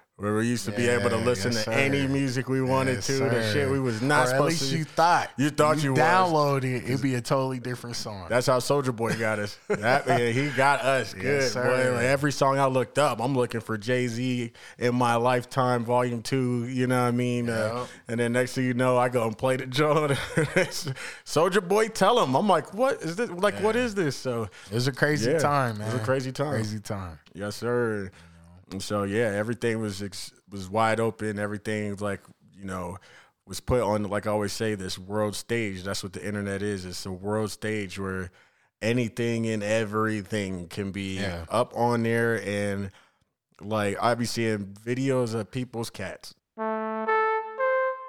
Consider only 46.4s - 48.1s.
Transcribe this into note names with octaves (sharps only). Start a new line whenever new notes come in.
A3
A4
C5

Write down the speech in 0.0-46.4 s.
where we used to be able to listen yes, to sir. any music we wanted Yes, to. The shit we was not or at least to. you thought You thought you was. download it, it'd be a totally different song. That's how Soulja Boy got us. That, yeah, he got us good. sir. boy. Like, every song I looked up, I'm looking for Jay Z in my lifetime, Volume Two. You know what I mean? Uh, and then next thing you know, I go and play the joint. Soulja Boy, tell him. I'm like, what is this? Like, what is this? So, it was a crazy Yeah, time, it was a crazy time. Crazy time. yes, sir. And so, yeah, everything was ex- was wide open. Everything like you know was put on like I always say this world stage. That's what the internet is. It's a world stage where anything and everything can be Yeah. up on there and like I be seeing videos of people's cats.